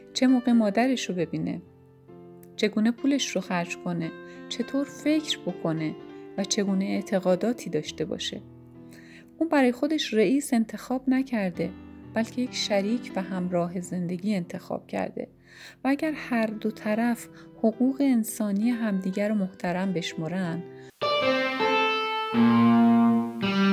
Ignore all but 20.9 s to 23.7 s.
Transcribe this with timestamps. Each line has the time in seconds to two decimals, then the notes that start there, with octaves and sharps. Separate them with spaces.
21.03 D5
21.22 C4
21.60 A4
22.35 A#2
23.43 G3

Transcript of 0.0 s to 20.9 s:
چه موقع مادرش رو ببینه؟ چگونه پولش رو خرج کنه؟ چطور فکر بکنه؟ و چگونه اعتقاداتی داشته باشه؟ اون برای خودش رئیس انتخاب نکرده بلکه یک شریک و همراه زندگی انتخاب کرده. و اگر هر دو طرف حقوق انسانی همدیگر رو محترم بشمرن